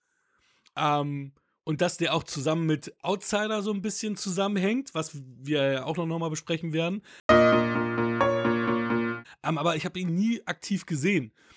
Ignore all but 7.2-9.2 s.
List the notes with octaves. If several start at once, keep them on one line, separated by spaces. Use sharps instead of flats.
A#2 D#5
A#2
A#2
A#2
A#2 C#5
A#2
A#2
A#2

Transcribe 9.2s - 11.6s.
Ähm, aber ich habe ihn nie aktiv gesehen.